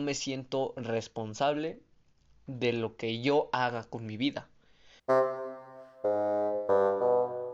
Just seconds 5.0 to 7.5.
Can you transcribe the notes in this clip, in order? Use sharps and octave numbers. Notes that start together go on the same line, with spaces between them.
C3
G#2
G2
B2